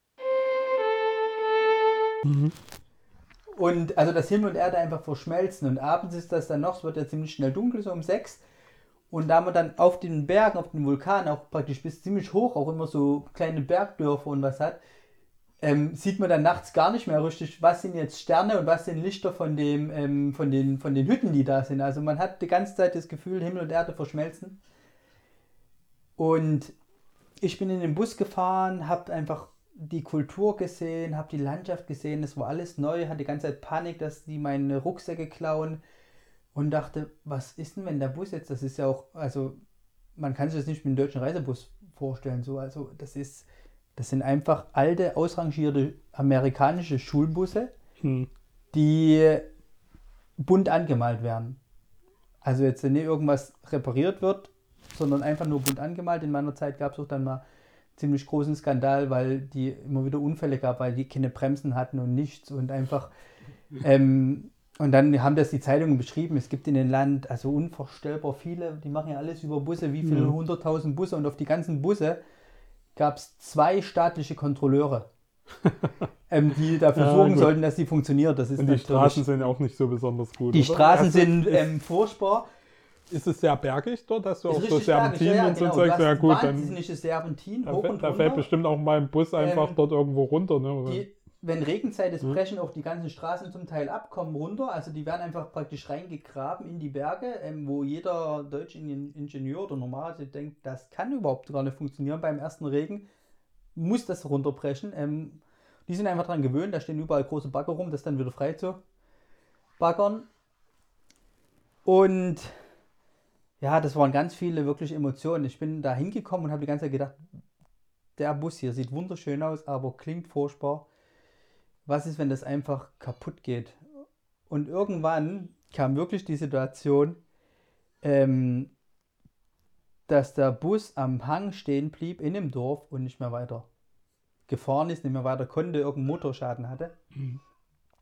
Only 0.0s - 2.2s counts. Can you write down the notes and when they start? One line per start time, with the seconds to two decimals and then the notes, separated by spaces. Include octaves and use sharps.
0.22 C5
0.81 A4
1.41 A4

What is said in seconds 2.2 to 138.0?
Mhm. Und also dass Himmel und Erde einfach verschmelzen. Und abends ist das dann noch, es wird ja ziemlich schnell dunkel, so um sechs. Und da man dann auf den Bergen, auf den Vulkan auch praktisch bis ziemlich hoch auch immer so kleine Bergdörfer und was hat, ähm, sieht man dann nachts gar nicht mehr richtig, was sind jetzt Sterne und was sind Lichter von, dem, ähm, von, den, von den Hütten, die da sind. Also man hat die ganze Zeit das Gefühl, Himmel und Erde verschmelzen. Und ich bin in den Bus gefahren, habe einfach die Kultur gesehen, habe die Landschaft gesehen, es war alles neu, hatte die ganze Zeit Panik, dass die meine Rucksäcke klauen. und dachte, was ist denn, wenn der Bus jetzt, das ist ja auch, also man kann sich das nicht mit dem deutschen Reisebus vorstellen, so, also das ist, das sind einfach alte, ausrangierte amerikanische Schulbusse, Hm. die bunt angemalt werden. Also jetzt nicht irgendwas repariert wird, sondern einfach nur bunt angemalt. In meiner Zeit gab es auch dann mal ziemlich großen Skandal, weil die immer wieder Unfälle gab, weil die keine Bremsen hatten und nichts und einfach ähm, und dann haben das die Zeitungen beschrieben, es gibt in dem Land also unvorstellbar viele, die machen ja alles über Busse, wie viele Mhm. hunderttausend Busse und auf die ganzen Busse gab es zwei staatliche Kontrolleure, ähm, die dafür Ja, sorgen gut. sollten, dass die funktioniert. Das ist Und die Straßen sind auch nicht so besonders gut. die oder? Straßen sind ähm, furchtbar. Ist es sehr bergig dort, dass du Ist auch so Serpentinen ja, ja, und so genau. Zeugs? Du Ja hast gut, dann Serpentin, da, fällt- und da fällt bestimmt auch mein Bus einfach Ähm, dort irgendwo runter. Ne? Die, wenn Regenzeit ist, Mhm. brechen auch die ganzen Straßen zum Teil ab, kommen runter. Also die werden einfach praktisch reingegraben in die Berge, ähm, wo jeder deutsche In- Ingenieur oder Normalerweise denkt, das kann überhaupt gar nicht funktionieren. Beim ersten Regen muss das runterbrechen. Ähm, die sind einfach daran gewöhnt, da stehen überall große Bagger rum, das dann wieder frei zu baggern. Und ja, das waren ganz viele wirklich Emotionen. Ich bin da hingekommen und habe die ganze Zeit gedacht, der Bus hier sieht wunderschön aus, aber klingt furchtbar. Was ist, wenn das einfach kaputt geht? Und irgendwann kam wirklich die Situation, ähm, dass der Bus am Hang stehen blieb in dem Dorf und nicht mehr weiter gefahren ist, nicht mehr weiter konnte, irgendeinen Motorschaden hatte. Mhm.